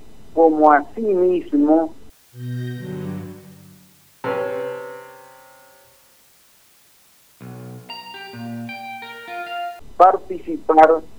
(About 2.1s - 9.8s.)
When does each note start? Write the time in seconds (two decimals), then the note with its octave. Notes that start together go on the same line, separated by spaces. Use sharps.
2.32 B2 G6 A#6
2.73 G2 D3 F#3
4.24 C3 C#4 B4 C#5 A5
7.41 B1
7.90 A#5
8.14 G4
8.33 A#2
8.69 G5
9.02 A#4
9.28 F4
9.46 F5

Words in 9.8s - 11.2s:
participar